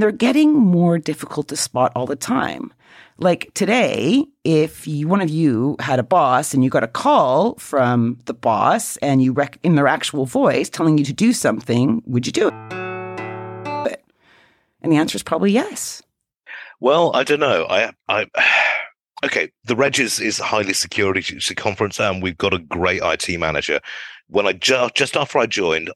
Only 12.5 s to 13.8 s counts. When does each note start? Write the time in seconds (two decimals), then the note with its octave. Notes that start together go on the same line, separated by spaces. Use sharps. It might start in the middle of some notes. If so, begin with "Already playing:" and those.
Already playing: A2
12.71 F#3
13.17 A2
13.65 D4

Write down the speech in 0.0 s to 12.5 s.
they're getting more difficult to spot all the time. Like today, if you, one of you had a boss and you got a call from the boss and you rec- in their actual voice telling you to do something, would you do